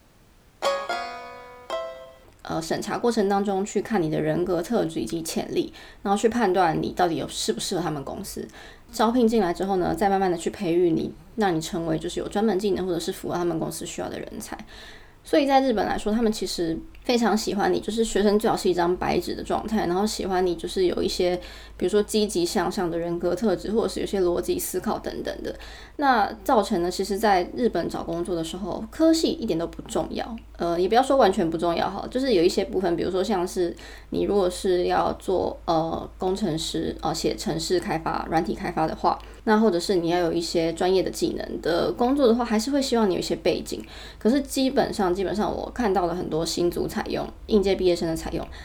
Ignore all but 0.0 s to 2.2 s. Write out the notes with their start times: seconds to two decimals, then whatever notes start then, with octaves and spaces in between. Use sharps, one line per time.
0.62 D#3 G#3 C4 C#5 D#5
0.89 B3 C#5 F5
1.70 C5 E5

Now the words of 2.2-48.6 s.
呃，审查过程当中去看你的人格特质以及潜力，然后去判断你到底有适不适合他们公司。招聘进来之后呢，再慢慢的去培育你，让你成为就是有专门技能或者是符合他们公司需要的人才。所以在日本来说，他们其实非常喜欢你，就是学生最好是一张白纸的状态，然后喜欢你就是有一些，比如说积极向上的人格特质，或者是有些逻辑思考等等的。那造成呢，其实在日本找工作的时候，科系一点都不重要，呃，也不要说完全不重要哈，就是有一些部分，比如说像是你如果是要做呃工程师啊，写程式开发、软体开发的话。那或者是你要有一些专业的技能的工作的话，还是会希望你有一些背景。可是基本上，基本上我看到了很多新组采用应届毕业生的采用，